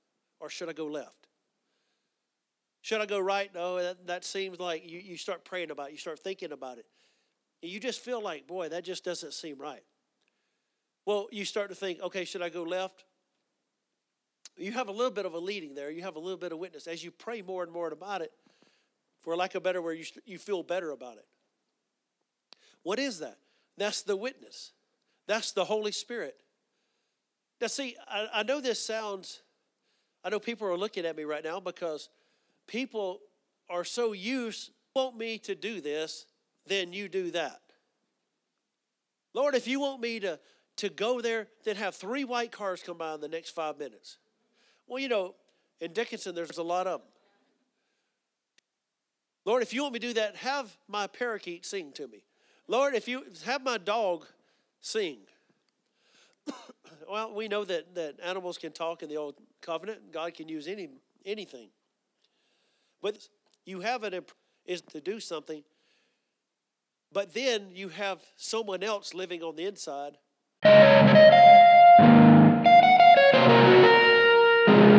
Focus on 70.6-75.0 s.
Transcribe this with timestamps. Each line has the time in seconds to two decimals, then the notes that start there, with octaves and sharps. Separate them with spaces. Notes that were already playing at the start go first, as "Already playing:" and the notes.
70.65 F#2 C#3 G#3 D#5
70.82 C#5
71.07 C#5
71.15 D#5
71.32 F5
71.99 G#2 D#3 A#3
72.66 F5
72.83 F#5
73.00 F5
73.17 C#5
73.33 C3 F#3 A#3 C5
73.49 A#4
73.67 F#4
73.83 A#4
74.67 C3 F3 G#3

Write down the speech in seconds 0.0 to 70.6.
or should I go left? Should I go right? No, that, that seems like you, you start praying about it, you start thinking about it. And you just feel like, boy, that just doesn't seem right. Well, you start to think, okay, should I go left? You have a little bit of a leading there. You have a little bit of witness. As you pray more and more about it, for lack of better word, you, you feel better about it. What is that? That's the witness. That's the Holy Spirit. Now, see, I, I know this sounds, I know people are looking at me right now because people are so used, want me to do this, then you do that. Lord, if you want me to, to go there, then have three white cars come by in the next five minutes. Well, you know, in Dickinson, there's a lot of them. Lord, if you want me to do that, have my parakeet sing to me. Lord, if you have my dog sing. well, we know that, that animals can talk in the old covenant. God can use any anything. But you have it is to do something. But then you have someone else living on the inside